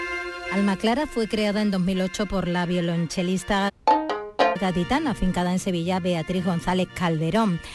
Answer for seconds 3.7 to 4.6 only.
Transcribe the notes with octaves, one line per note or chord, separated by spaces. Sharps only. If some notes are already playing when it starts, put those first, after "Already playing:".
D#4 A5
G#3
F3 A3 F4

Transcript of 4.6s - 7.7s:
gaditana afincada en Sevilla Beatriz González Calderón.